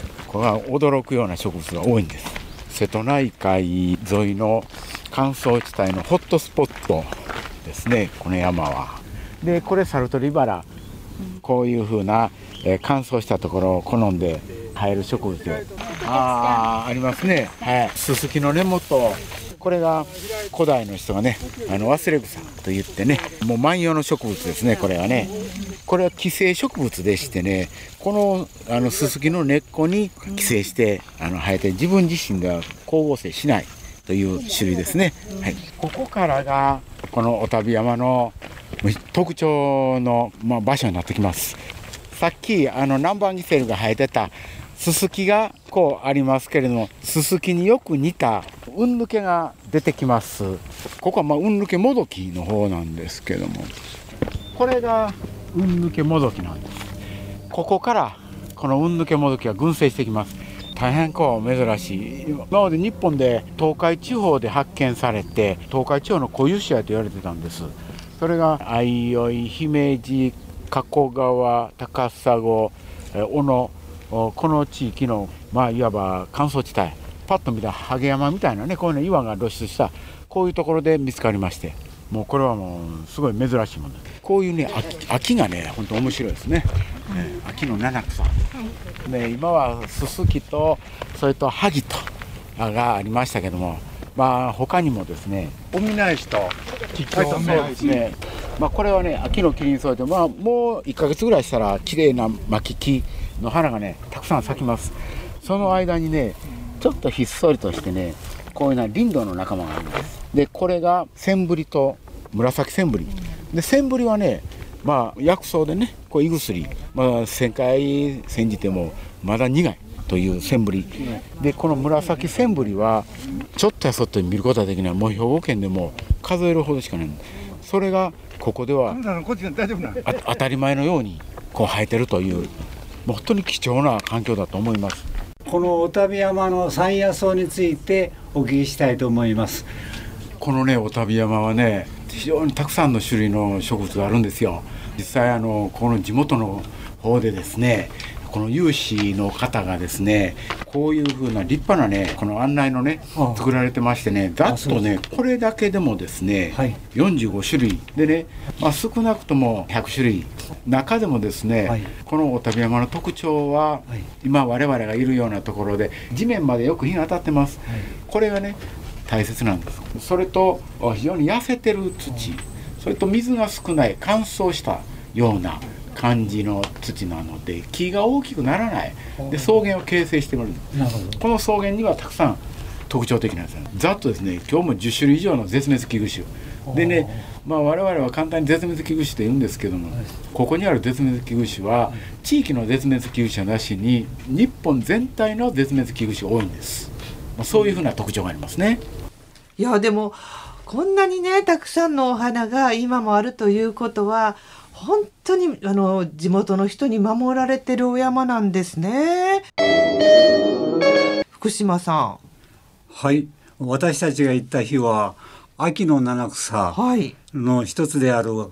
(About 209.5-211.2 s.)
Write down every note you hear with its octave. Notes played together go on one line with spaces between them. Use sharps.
G2 E5
E2
E2
G2
G#2 D#5
A#2
E2
G2
G#2
B2
D#3
E3
G#2 C#5
C#5